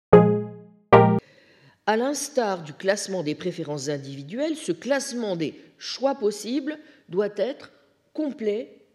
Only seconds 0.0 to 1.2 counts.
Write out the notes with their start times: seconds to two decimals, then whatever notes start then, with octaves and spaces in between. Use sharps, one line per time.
0.13 A#2 F3 G#3 G#4
0.92 A#2 F3 G#3 G4 A#4